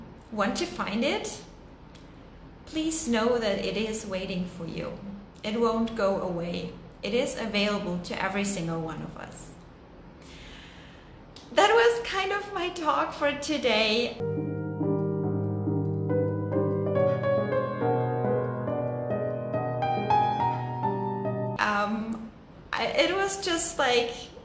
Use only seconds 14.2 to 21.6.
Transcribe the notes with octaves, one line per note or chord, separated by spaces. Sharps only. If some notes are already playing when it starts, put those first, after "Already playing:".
Already playing: G#2 D#3 G3 A#4
G#2
D#3 G3
G#2
D#3 G3
G#2 B4
D#3 G3 C5
D5
B2 C#5
C#5
G#3
C5
B2 A#4
G#3 B4
B2 D5
G#3 D#5
B2 D#5
G5
G#3
G#5
B2 A#5
G3 A5
B2 D#5